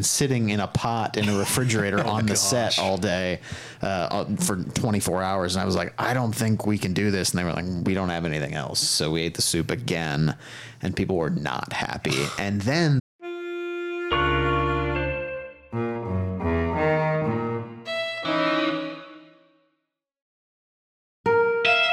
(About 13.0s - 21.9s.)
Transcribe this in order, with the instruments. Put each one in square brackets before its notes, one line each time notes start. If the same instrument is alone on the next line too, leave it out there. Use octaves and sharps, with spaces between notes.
[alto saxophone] F4
[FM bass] C#2 [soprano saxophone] D4 [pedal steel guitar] A#4 C#6 F#6
[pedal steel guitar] C5
[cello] A#2
F#2
E2
D#3
A#2
[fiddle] E5
[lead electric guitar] E3 [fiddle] C#4 [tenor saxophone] D#4
[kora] A#4
[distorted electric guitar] E5 [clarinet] F5